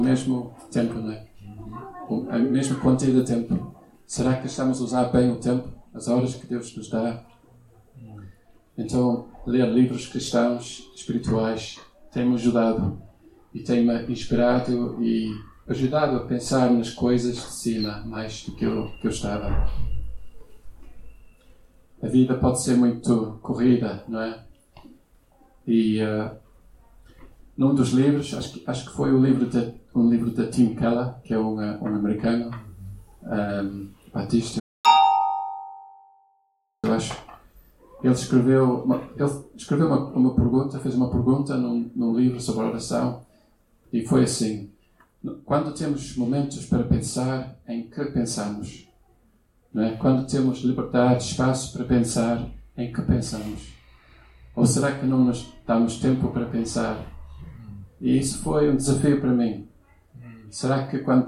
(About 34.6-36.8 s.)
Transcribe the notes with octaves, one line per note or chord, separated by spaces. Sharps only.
G5 A5 A#5 D#6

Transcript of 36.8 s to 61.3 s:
eu acho. Ele escreveu uma, ele escreveu uma, uma pergunta, fez uma pergunta num, num livro sobre oração e foi assim: quando temos momentos para pensar, em que pensamos? É? Quando temos liberdade, espaço para pensar, em que pensamos? Ou será que não nos damos tempo para pensar? E isso foi um desafio para mim. Será que quando